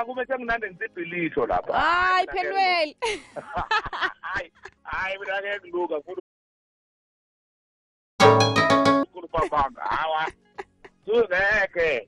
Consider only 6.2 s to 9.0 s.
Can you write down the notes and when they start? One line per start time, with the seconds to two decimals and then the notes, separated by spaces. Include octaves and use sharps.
8.20 A2 D#3 G3 C#4 C#5
8.40 G#5
8.56 E4 D#5
8.70 C#4
8.85 C#4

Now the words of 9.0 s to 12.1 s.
ukukhulu amanga hawa sungekhe